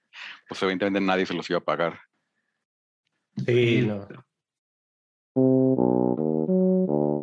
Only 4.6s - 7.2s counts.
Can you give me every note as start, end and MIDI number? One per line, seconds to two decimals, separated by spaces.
5.36 5.75 48
5.77 6.17 35
6.17 6.47 39
6.48 6.86 54
6.88 7.16 38